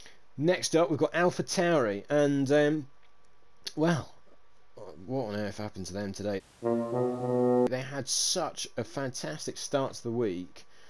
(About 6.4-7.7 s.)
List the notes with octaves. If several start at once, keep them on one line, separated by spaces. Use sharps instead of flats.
A#2
B2
B2